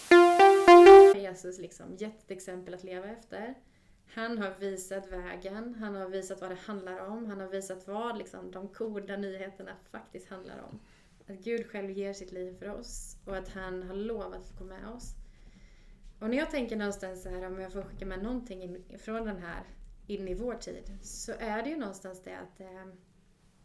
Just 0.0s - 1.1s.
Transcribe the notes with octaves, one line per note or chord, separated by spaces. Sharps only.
F4
G4
F4
G4